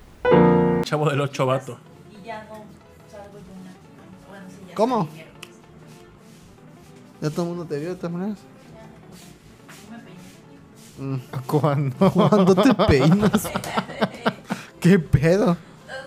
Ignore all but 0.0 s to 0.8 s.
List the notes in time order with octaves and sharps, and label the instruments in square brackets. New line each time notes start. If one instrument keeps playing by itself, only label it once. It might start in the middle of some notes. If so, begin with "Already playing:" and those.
[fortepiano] B4
F2 D3 F3 A#3 A#4